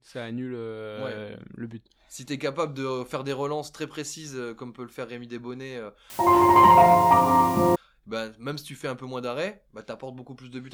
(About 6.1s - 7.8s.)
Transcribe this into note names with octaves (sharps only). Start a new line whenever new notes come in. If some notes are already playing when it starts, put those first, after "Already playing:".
F4 A#5
C6
A#5
C6
A#5
C6
F3 A#5
C6
F5 A#5
C4 A#5 D6
F3